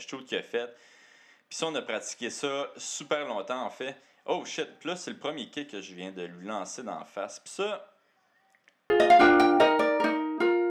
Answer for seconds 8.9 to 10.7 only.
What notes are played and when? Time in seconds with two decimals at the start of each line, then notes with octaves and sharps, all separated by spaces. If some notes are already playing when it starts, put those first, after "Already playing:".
Already playing: F4 G#4
9.00 D#5
9.10 F5
9.19 D4 F4 A#4 G5
9.40 G5
9.60 D#4 A#4 D#5
9.79 D5
10.00 D#4 A#4
10.40 F4 A#4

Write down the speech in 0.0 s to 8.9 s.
shoot qu'il a fait. Puis ça, on a pratiqué ça super longtemps, en fait. Oh shit, puis là, c'est le premier kick que je viens de lui lancer dans la face. Puis ça,